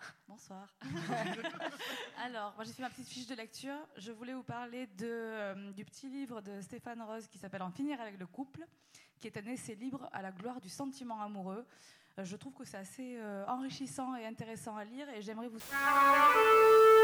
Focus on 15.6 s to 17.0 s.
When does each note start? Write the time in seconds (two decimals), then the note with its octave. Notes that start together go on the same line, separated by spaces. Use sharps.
15.71 C#4
15.86 D4
15.91 C#4
16.12 D4
16.28 B4
16.33 A4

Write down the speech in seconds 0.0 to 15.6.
Bonsoir. Alors, moi j'ai fait ma petite fiche de lecture. Je voulais vous parler euh, du petit livre de Stéphane Rose qui s'appelle En finir avec le couple, qui est un essai libre à la gloire du sentiment amoureux. Euh, je trouve que c'est assez euh, enrichissant et intéressant à lire et j'aimerais vous